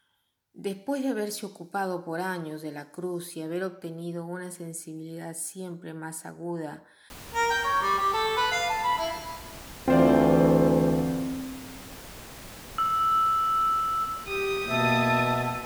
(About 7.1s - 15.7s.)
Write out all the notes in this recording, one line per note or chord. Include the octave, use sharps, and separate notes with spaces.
A#4
G5
C#5
G3
G4
A4
B4
F5
A5
B5
E4
D2 E3 C4 F4 C5 D5
E6
G4 D#6
B2 A#3 E5 A5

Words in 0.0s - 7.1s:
Después de haberse ocupado por años de la cruz y haber obtenido una sensibilidad siempre más aguda